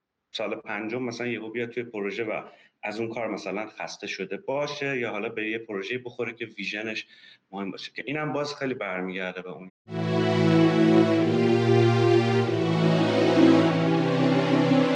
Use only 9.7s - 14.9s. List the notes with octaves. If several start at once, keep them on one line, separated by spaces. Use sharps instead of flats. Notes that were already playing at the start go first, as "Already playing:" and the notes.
A2 E3 E4 F#4
A#2 F4 G4
F4 G4
A2 E3 E4 F#4
C#4 D#4
C4
C3 E3 C#4
C4 D4
C4